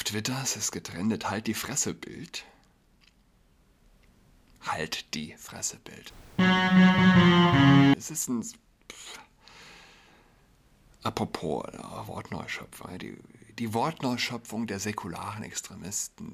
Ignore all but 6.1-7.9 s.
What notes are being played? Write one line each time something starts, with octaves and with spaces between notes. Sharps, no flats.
F#3
F#3
F#3
F3
C#3